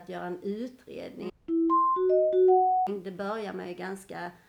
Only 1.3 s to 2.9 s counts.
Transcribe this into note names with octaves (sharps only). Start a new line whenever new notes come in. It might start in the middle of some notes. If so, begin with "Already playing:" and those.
E4
C6
F#4
D#5
F#4
F#5